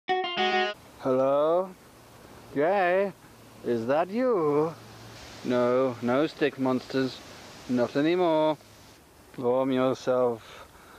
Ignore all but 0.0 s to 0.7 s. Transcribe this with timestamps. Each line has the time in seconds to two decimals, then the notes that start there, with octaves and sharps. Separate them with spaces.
0.09 F#4
0.24 F4
0.37 G#3 F#4
0.52 F#4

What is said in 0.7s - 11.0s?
Hello? Jay, is that you? No, no stick monsters. Not anymore. Form yourself,